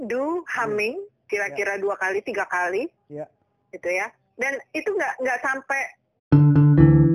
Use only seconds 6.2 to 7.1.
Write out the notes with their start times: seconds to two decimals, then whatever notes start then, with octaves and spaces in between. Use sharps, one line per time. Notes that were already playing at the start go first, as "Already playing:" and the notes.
6.32 D3
6.56 D3
6.78 D2 D3 E3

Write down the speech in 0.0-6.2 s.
do humming kira-kira dua kali, tiga kali, Ya. gitu ya. Dan itu nggak nggak sampai